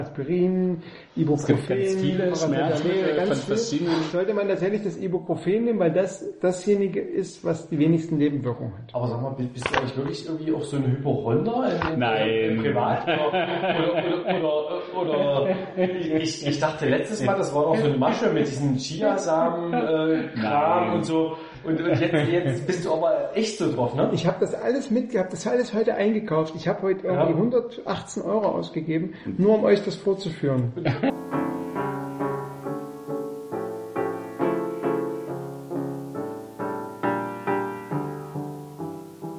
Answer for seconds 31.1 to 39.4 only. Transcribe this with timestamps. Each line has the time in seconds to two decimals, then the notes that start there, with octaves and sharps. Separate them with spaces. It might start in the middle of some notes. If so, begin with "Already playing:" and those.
Already playing: F2 D3 A3 C#4 E4
31.31 F2 D3 A3 C#4 E4
31.76 C#2 C#3 G3
32.20 C#2 C#3 G3
32.63 D3 A3 C#4 G4
33.08 D3 A3 C#4 G4
33.51 A2 F3 A3 C#4 G4
33.95 A2 F3 A3 C#4 G4
34.39 C#3 F3 A3 E4
34.83 C#3 F3 A3 E4
35.28 C#2 C#3 F3
35.71 C#2 C#3 F3
36.15 A2 G3 D4 A4
36.59 A2 G3 D4 A4
37.03 A#2 G3 D4 G4
37.47 A#2 G3 D4 G4
37.91 D2 D3 G3
38.34 D2 D3 G3
38.78 G2 E3 G3
39.22 E3 G3